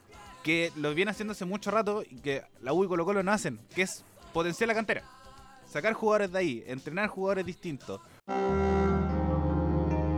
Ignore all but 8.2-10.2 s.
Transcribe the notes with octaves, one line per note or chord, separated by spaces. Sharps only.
G3 C4
D#2
F3
D#2
G#2 C4
D3
F3
D#2
D#4